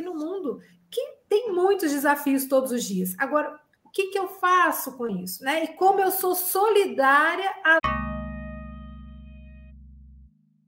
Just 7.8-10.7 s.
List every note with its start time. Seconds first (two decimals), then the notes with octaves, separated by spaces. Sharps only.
7.84 C2 D#3 G#3 A#3 D#5 C#6 D6 A#6